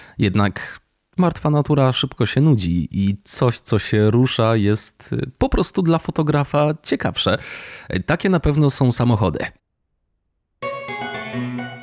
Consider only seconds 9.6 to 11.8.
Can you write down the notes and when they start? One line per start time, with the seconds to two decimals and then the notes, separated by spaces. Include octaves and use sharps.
10.62 C#5
10.88 G#4
11.01 F#5
11.14 A3
11.33 B2
11.58 F#5